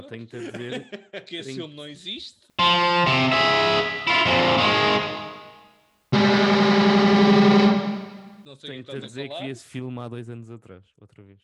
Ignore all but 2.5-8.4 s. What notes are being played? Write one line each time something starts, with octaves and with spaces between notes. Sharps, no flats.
F3
C3
G#4 E5
E4 F4
F2 A#2
D#3 G#3
G3 G#3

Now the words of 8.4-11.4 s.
Não sei o tenho-te que a estás a dizer que esse filme há dois anos atrás, outra vez.